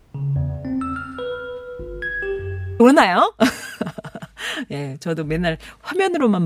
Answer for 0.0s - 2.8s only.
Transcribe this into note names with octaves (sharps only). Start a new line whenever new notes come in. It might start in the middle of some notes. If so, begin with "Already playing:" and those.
C#3
E2
C4
E6
F6
B4
G1
G#6
G4
F#2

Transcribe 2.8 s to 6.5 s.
오나요? 예, 저도 맨날 화면으로만